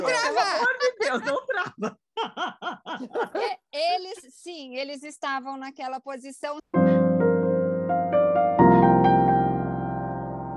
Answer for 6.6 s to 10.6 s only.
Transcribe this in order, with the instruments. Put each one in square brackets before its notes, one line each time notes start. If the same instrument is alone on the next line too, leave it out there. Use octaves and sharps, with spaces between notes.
[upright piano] G2 F3 C4 F4 C5
A#4
C5
F5
D5
F5
C2 C3 F3 A#3 F4 A#5
G5
G5
G5